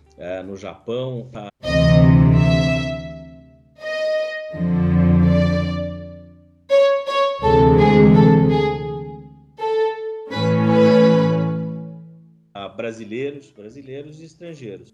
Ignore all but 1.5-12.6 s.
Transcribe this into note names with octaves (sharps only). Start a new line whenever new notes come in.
D2 C3 E3 D#5
E5
D#5
F2 D3 F3
D5
C#5
C#5
D2 C3 E3 G#3 A4
G#4
A4
G#4
A4
A2 E3 A3 C#4 B4
B4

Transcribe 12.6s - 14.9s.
brasileiros, brasileiros e estrangeiros.